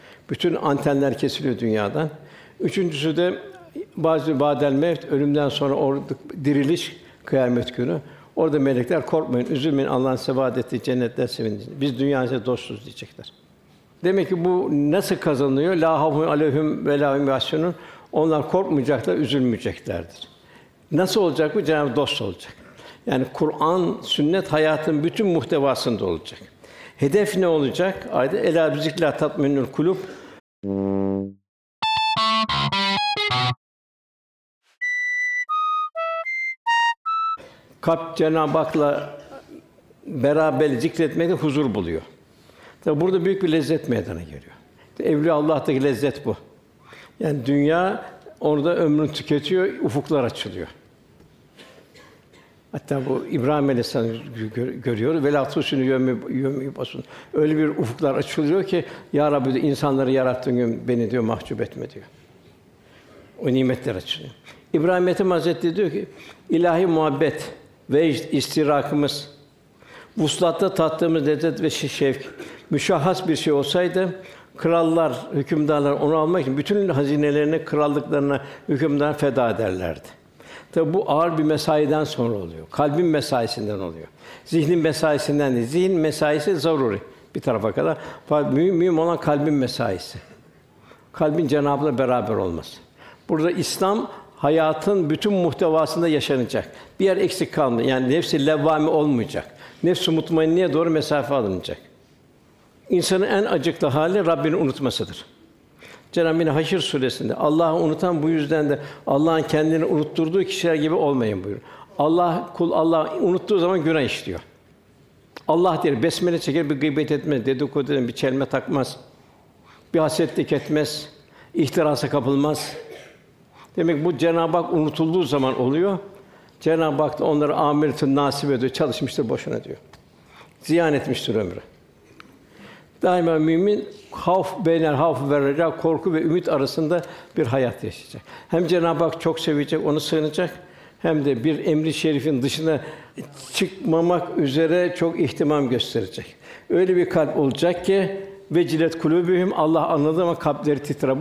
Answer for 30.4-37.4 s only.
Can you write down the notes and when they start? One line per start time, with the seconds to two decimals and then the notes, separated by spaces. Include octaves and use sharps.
30.64 G2
31.83 A5
31.97 A5
32.18 A3
32.49 C#2
32.72 G3
32.97 G#5
33.17 G#4
33.31 B2
34.82 B6
35.49 D#6
35.95 E5
36.25 C7
36.66 A#5
37.06 E6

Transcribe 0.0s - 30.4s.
Bütün antenler kesiliyor dünyadan. Üçüncüsü de bazı badel mevt ölümden sonra orada diriliş kıyamet günü. Orada melekler korkmayın, üzülmeyin. Allah'ın size vaad ettiği cennetten sevinin. Biz dünyada dostuz diyecekler. Demek ki bu nasıl kazanılıyor? La havfun aleyhim ve la Onlar korkmayacaklar, üzülmeyeceklerdir. Nasıl olacak bu? Cenab-ı dost olacak. Yani Kur'an, sünnet hayatın bütün muhtevasında olacak. Hedef ne olacak? Ayda ela bizikla tatminül kulub.